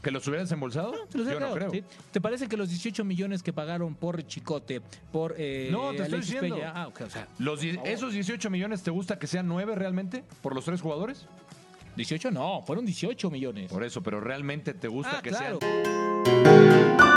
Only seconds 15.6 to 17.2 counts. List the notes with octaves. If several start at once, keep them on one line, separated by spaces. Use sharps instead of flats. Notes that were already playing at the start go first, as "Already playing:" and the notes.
F3 G#3
C5
B2
D#3 G#3 F#4 B4
F3 C4
D5 G5 A5 D6 F#6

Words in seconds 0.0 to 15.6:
¿Que los hubieran desembolsado? Se los Yo no creo. ¿sí? ¿Te parece que los 18 millones que pagaron por Chicote, por eh, No, te estoy Alexis diciendo. Peña? Ah, ok, o sea, Los. ¿Esos 18 millones te gusta que sean 9 realmente por los tres jugadores? 18 no, fueron 18 millones. Por eso, pero realmente te gusta Ah, que claro.